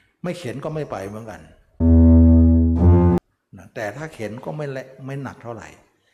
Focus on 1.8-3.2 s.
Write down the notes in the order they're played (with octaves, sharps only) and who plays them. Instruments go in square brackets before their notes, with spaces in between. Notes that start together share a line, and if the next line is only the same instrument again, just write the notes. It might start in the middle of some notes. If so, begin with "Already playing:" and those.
Already playing: [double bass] E2
F2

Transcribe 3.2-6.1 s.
นะแต่ถ้าเข็นก็ไม่ละไม่หนักเท่าไหร่